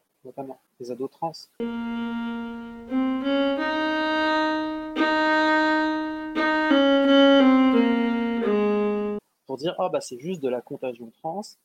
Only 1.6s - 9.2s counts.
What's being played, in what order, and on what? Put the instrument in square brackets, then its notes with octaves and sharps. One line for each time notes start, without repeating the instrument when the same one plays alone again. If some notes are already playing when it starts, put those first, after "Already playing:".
Already playing: [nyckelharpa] A#3
C4
C#4
D#4
D#4
D#4
C#4
C#4
C4
A#3
G#3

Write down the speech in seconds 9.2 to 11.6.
pour dire ah bah c'est juste de la contagion trans,